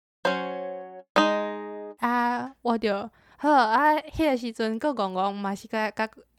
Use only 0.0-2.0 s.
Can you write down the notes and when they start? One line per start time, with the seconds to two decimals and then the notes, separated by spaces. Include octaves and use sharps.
0.25 F#3 C#4 C5
1.16 G#3 D#4